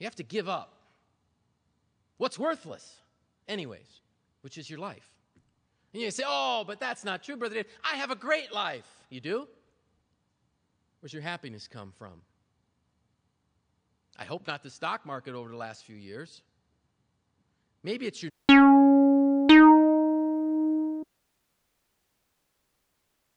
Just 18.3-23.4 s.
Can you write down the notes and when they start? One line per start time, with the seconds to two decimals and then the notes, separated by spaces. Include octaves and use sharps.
18.49 C#4
19.49 D#4